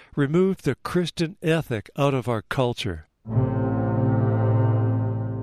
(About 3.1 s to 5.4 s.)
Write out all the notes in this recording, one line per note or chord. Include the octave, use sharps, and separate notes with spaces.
A1 C3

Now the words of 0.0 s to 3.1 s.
removed the Christian ethic out of our culture.